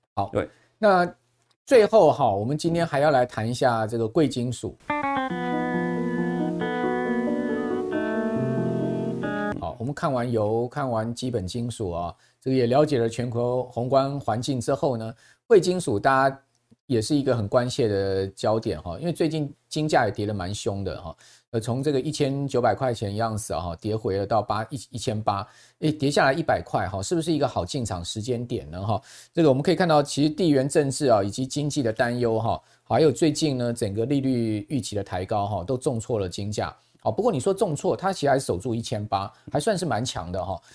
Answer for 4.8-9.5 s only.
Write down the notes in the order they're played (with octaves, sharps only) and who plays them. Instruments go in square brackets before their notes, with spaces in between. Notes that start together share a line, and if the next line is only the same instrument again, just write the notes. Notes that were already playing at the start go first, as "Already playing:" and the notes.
[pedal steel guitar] D4
C#4
C4
[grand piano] F3 [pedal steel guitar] B3
[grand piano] D#4
F3
A#3
F3
D#4
[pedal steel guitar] B3 [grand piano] A4
[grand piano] F#4
A#3
D4
A4
F#4
[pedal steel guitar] A3 [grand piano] D#4
[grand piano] A#3
C3
F3
D#4
A#3
[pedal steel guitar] G#3 [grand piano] D4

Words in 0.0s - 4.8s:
好，对。那最后哈，我们今天还要来谈一下这个贵金属。